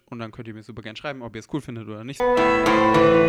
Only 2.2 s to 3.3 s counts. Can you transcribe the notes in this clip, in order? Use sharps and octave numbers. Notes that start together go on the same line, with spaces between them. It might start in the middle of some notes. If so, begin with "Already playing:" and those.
Already playing: B3
A2 E5
A2 C5
E3 B4